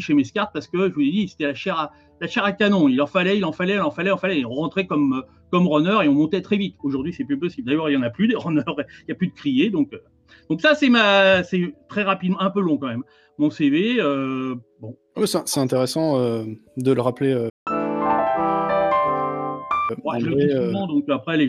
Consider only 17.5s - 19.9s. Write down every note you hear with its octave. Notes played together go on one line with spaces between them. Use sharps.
E3 A3 D4 E6
C6
G5
A5
E5
G5
E3 G3 E4 G4
D5
G5
C6
G2 D3 C4 G4
D6